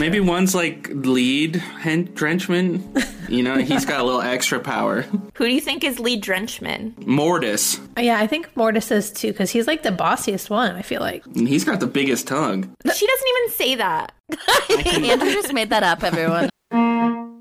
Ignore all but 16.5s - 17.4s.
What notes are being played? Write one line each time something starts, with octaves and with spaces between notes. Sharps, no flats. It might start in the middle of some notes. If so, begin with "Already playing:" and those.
A#3